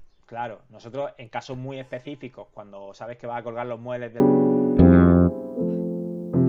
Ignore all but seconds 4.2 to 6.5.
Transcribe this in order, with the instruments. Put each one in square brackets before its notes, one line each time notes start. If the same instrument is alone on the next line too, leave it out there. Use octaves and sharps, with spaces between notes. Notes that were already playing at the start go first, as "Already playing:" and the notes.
Already playing: [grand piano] C#3 F#3 B3 D4 G4
[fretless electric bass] F2 [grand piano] G3 C4 E4 G#4
[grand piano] F3 A3 C4
C3 F3